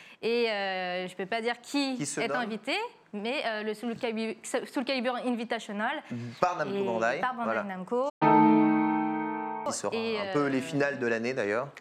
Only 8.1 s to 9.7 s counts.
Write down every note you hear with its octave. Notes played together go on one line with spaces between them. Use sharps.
D#3 A3 D#4 A4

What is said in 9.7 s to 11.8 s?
Qui sera Et, un peu euh, les finales de l'année d'ailleurs.